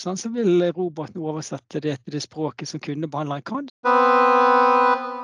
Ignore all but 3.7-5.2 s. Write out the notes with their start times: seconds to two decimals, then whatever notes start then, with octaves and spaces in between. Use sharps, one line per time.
3.85 B3 C4 B4